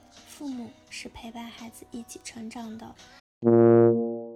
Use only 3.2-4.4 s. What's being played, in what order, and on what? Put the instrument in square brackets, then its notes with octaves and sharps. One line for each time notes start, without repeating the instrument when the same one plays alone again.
[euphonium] A#2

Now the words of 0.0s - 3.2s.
父母是陪伴孩子一起成长的。